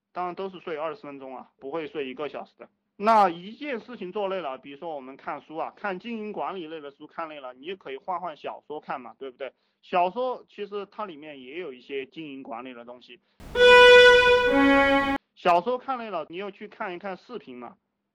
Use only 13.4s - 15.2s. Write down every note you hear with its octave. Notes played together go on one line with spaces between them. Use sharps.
B4
C#4